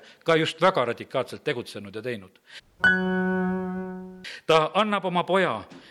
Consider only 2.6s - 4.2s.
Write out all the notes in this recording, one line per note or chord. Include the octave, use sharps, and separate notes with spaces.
F#3 F#6 G#6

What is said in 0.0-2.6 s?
ka just väga radikaalselt tegutsenud ja teinud.